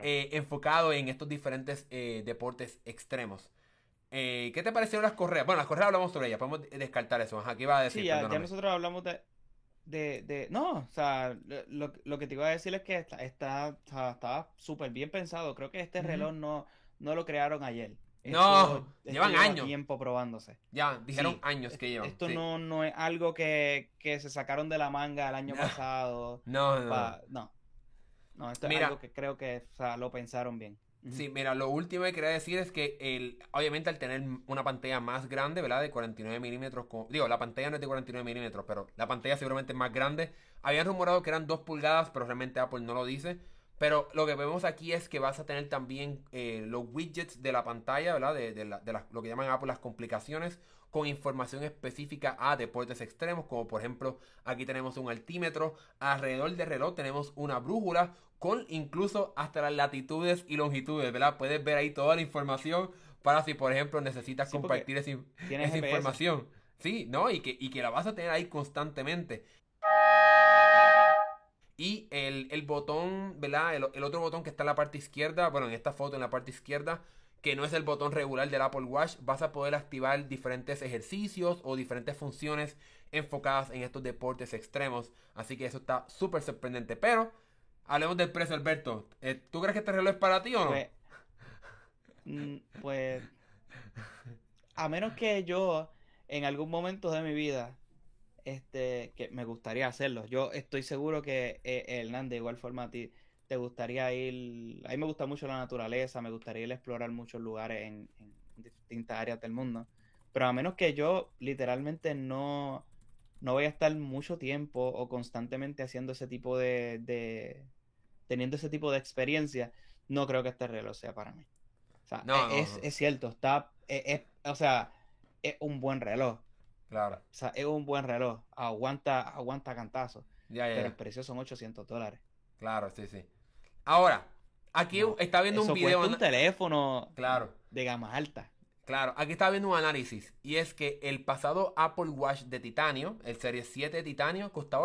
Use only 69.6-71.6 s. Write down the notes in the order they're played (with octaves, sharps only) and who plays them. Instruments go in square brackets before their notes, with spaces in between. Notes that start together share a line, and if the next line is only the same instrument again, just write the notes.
[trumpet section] D#5 G5 G#5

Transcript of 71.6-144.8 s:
Y el, botón, ¿verdad? El, el, otro botón que está en la parte izquierda, bueno, en esta foto en la parte izquierda, que no es el botón regular del Apple Watch, vas a poder activar diferentes ejercicios o diferentes funciones enfocadas en estos deportes extremos. Así que eso está súper sorprendente. Pero, hablemos del precio, Alberto. Eh, ¿Tú crees que este reloj es para ti o no? Pues, mm, pues a menos que yo en algún momento de mi vida este que me gustaría hacerlo. Yo estoy seguro que eh, Hernán de igual forma a ti te gustaría ir, a mí me gusta mucho la naturaleza, me gustaría ir a explorar muchos lugares en, distintas áreas del mundo, pero a menos que yo literalmente no, no voy a estar mucho tiempo o constantemente haciendo ese tipo de, de teniendo ese tipo de experiencia, no creo que este reloj sea para mí. O sea, es, es, cierto, está, es, o sea, es un buen reloj. Claro. O sea, es un buen reloj. Aguanta, aguanta cantazo. pero el precio son 800 dólares. Claro, sí, sí. Ahora, aquí está viendo un video. un teléfono claro. de gama alta. Claro, aquí está viendo un análisis. Y es que el pasado Apple Watch de titanio, el Serie 7 de titanio, costaba